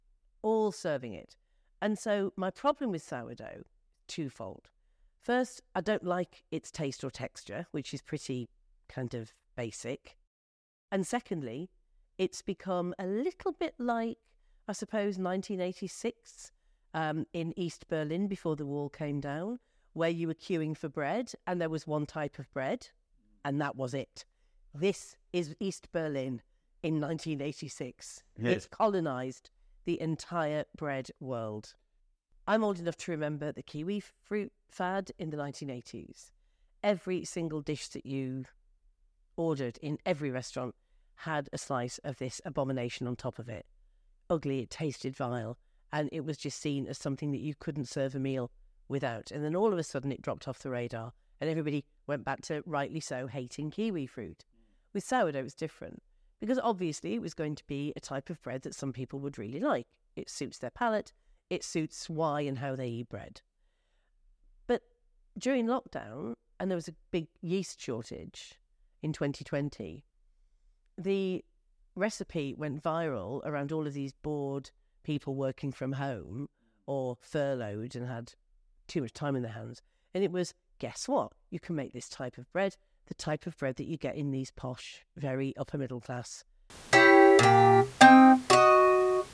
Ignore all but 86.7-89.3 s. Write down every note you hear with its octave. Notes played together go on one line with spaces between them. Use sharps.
E4 G4 C#5
A#2 G4
C4 D#4 G5
F#4 D#5